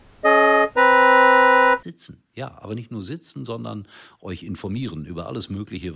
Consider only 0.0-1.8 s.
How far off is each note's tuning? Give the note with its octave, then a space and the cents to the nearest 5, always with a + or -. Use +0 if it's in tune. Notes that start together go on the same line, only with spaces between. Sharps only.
C#4 +0 G#4 +40 D#5 +0
C4 +0 B4 +0 A#5 +0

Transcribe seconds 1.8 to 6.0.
sitzen. Ja, aber nicht nur sitzen, sondern euch informieren über alles Mögliche,